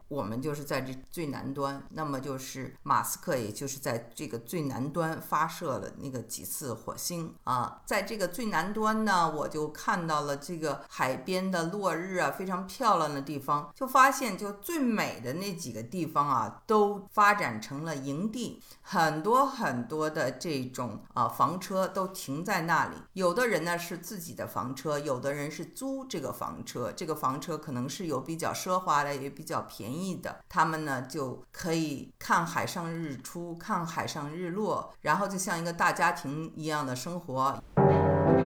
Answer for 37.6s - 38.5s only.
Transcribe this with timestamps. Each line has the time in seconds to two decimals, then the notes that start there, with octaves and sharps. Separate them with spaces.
37.77 F#1 F#2 D#3 G3
38.26 A2 E3 G3 C4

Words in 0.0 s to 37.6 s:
我们就是在这最南端，那么就是马斯克，也就是在这个最南端发射了那个几次火星啊。在这个最南端呢，我就看到了这个海边的落日啊，非常漂亮的地方。就发现，就最美的那几个地方啊，都发展成了营地，很多很多的这种啊房。房车都停在那里，有的人呢是自己的房车，有的人是租这个房车。这个房车可能是有比较奢华的，也比较便宜的。他们呢就可以看海上日出，看海上日落，然后就像一个大家庭一样的生活。